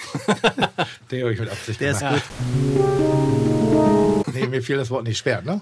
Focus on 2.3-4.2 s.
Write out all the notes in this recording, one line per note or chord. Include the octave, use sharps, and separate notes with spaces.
B2
C#3
G4
D#4
C#3
A#2
D#4
A3
D#4
G#3
G3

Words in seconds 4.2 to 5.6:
Nee, mir fiel das Wort nicht Schwert, ne?